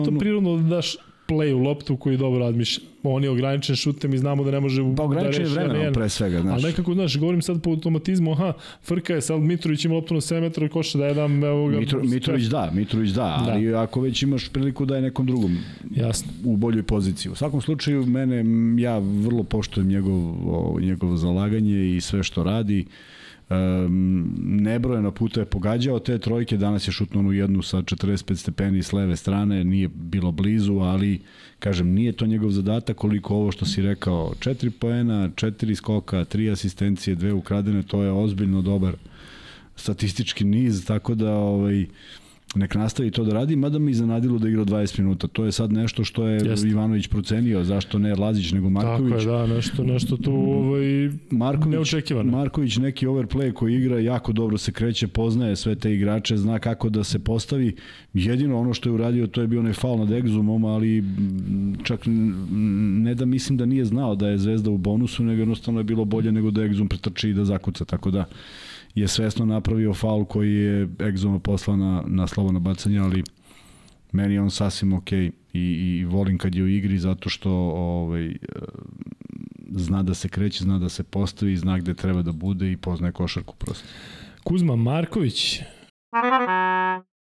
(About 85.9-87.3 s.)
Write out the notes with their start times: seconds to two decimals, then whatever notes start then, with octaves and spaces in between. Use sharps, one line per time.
86.14 A#3
86.22 B3
86.31 C4
86.39 B3
86.47 F#3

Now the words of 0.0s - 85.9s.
to prirodno da daš play u loptu koji dobro razmišlja. On je ograničen šutem i znamo da ne može pa, ograničen da reši vremenom pre svega, znaš. Ali nekako, znaš, govorim sad po automatizmu, aha, frka je, sad Mitrović ima loptu na 7 metra koša da je dam, evo ga. Mitro, Mitrović da, Mitrović da, ali da. ako već imaš priliku da je nekom drugom Jasno. u boljoj poziciji. U svakom slučaju, mene, ja vrlo poštujem njegov, njegov zalaganje i sve što radi. Uh, Um, nebrojeno puta je pogađao te trojke, danas je šutno onu jednu sa 45 stepeni s leve strane, nije bilo blizu, ali kažem, nije to njegov zadatak koliko ovo što si rekao, 4 poena, 4 skoka, 3 asistencije, dve ukradene, to je ozbiljno dobar statistički niz, tako da ovaj, nek nastavi to da radi, mada mi iznenadilo da igra 20 minuta. To je sad nešto što je Jeste. Ivanović procenio, zašto ne Lazić nego Marković. Tako je, da, nešto, nešto tu ovaj, Marković, neočekivano. Marković neki overplay koji igra, jako dobro se kreće, poznaje sve te igrače, zna kako da se postavi. Jedino ono što je uradio, to je bio onaj faul nad Exumom, ali čak ne da mislim da nije znao da je Zvezda u bonusu, nego jednostavno je bilo bolje nego da Exum pretrči i da zakuca, tako da je svesno napravio faul koji je Exuma poslao na, na slobodno bacanje, ali meni je on sasvim ok i, i volim kad je u igri zato što ovaj, zna da se kreće, zna da se postavi, zna gde treba da bude i poznaje košarku prosto. Kuzma Marković,